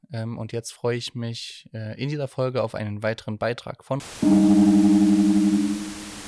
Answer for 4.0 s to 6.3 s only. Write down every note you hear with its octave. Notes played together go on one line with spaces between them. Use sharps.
G3 G#3 D4 D#4